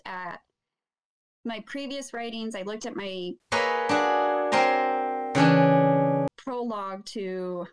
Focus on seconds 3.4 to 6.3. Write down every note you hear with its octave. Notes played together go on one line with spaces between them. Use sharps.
A#3 G#4 B4 C#5 D#5 E5
D4 F#4 G#4
C4 A#4 C5 G#5 A#5
C#3 E3 C#4 D4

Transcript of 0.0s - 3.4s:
at my previous writings. I looked at my